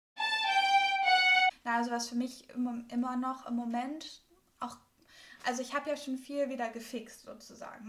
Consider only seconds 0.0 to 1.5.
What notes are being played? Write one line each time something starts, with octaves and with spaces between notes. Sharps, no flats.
A5
G5
F#5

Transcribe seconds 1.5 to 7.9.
na, also was für mich immer, immer noch im Moment auch, also ich habe ja schon viel wieder gefixt sozusagen.